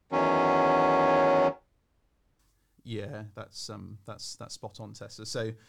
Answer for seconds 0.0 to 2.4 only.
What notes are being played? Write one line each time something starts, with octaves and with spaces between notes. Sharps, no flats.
E2 D#3 F#3 C#4